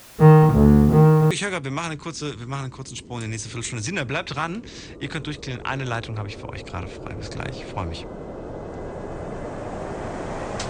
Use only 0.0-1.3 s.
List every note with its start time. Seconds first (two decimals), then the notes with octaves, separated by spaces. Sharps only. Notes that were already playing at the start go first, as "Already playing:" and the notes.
0.20 D#3
0.53 D2
0.93 D#3